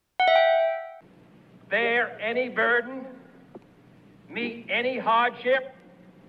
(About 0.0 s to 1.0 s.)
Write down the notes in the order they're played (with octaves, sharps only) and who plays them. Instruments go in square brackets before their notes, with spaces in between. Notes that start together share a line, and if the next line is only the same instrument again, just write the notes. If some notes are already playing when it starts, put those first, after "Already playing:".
[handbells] F#5
E5
G5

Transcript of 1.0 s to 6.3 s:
bear any burden, meet any hardship,